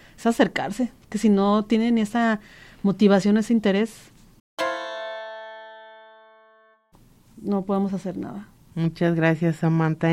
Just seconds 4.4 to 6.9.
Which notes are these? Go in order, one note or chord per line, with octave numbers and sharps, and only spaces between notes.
A3 E4 C5 F5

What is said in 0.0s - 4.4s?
Es acercarse, que si no tienen esa motivación, ese interés,